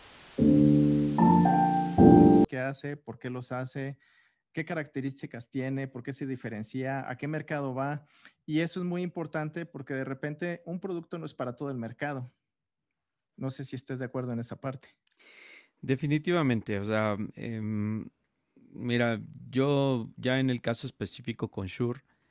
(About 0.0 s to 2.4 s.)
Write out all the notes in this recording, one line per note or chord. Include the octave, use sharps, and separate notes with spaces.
D2 D3 A3 C4
F2 D3 F3 A#3 A5
G5
C2 A#2 F3 A3 D4 G5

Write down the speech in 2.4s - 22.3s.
que hace, por qué los hace, qué características tiene, por qué se diferencia, a qué mercado va. Y eso es muy importante porque de repente un producto no es para todo el mercado. No sé si estés de acuerdo en esa parte. Definitivamente, o sea, em, mira, yo ya en el caso específico con Shure,